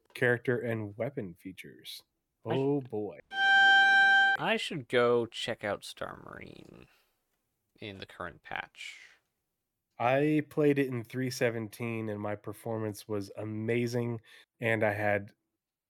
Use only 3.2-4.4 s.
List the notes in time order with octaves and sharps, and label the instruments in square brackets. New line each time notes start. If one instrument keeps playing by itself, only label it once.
[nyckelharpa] G5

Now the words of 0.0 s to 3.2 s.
character and weapon features. I- Oh boy.